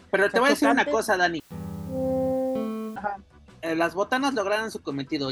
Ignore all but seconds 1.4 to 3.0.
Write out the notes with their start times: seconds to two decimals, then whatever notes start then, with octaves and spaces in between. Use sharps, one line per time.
1.51 E2 G2
1.89 C4
2.55 A3